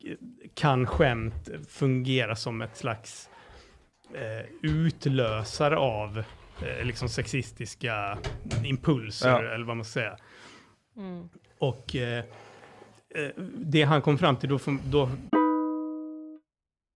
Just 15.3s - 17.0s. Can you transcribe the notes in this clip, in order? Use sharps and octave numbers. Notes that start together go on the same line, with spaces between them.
D#4 B4